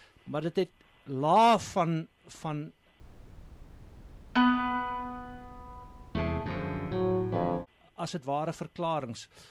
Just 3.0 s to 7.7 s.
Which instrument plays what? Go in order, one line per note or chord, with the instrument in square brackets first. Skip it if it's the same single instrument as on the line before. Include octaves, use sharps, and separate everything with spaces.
[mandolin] B3 B4
[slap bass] E2 C3 [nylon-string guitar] A3 G#4 A5
[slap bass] F#2 D3 [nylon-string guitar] F3 G#4
[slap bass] A2 [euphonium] F#3
[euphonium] F2 [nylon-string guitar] D3 E3